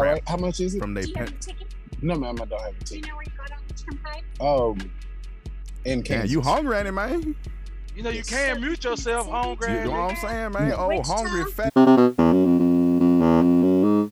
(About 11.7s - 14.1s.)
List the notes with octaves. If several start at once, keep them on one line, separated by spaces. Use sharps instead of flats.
C3
C3
B2
E2
F#2
F2
F2
F2
E2
F2
F#2
G#2